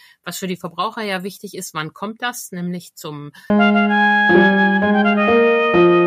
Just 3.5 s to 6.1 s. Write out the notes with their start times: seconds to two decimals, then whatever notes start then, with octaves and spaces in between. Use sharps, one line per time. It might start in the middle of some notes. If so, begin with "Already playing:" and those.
Already playing: G#3
3.58 F5
3.74 F5
3.89 G#5
4.29 F3
4.35 G3
4.81 G#3 G#5
4.93 G5
5.04 F5
5.16 D#5
5.27 A#3
5.74 F3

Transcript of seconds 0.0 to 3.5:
Was für die Verbraucher ja wichtig ist, wann kommt das? Nämlich zum